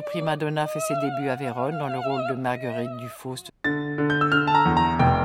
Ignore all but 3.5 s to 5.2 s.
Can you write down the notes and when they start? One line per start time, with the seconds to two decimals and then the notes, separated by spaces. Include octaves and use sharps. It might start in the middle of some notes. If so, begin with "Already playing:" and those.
3.64 D3 A6
3.98 D3
4.10 G6
4.21 E6
4.32 D3 F6
4.47 A5
4.55 A#5
4.65 E2
4.77 A#5
4.99 F1 G5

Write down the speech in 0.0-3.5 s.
prima donna fait ses débuts à Vérone dans le rôle de Marguerite du Faust